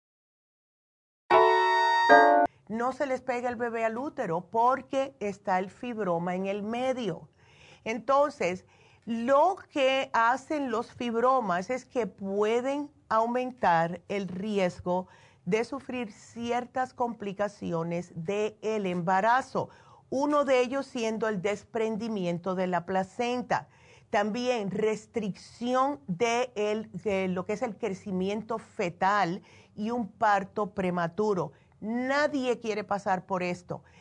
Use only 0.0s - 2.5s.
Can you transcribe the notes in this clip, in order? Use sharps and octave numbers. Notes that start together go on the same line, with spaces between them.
F#4 A4 E5 G#5 A#5 B5
C#4 D4 F4 A4 D5 F5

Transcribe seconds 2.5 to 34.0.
no se les pega el bebé al útero porque está el fibroma en el medio. Entonces, lo que hacen los fibromas es que pueden aumentar el riesgo de sufrir ciertas complicaciones del el embarazo uno de ellos siendo el desprendimiento de la placenta. También restricción de, lo que es el crecimiento fetal y un parto prematuro. Nadie quiere pasar por esto.